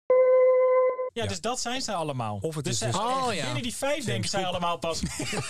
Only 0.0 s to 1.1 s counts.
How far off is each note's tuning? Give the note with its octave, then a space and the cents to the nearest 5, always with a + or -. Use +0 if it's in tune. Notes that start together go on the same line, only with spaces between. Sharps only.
C5 -40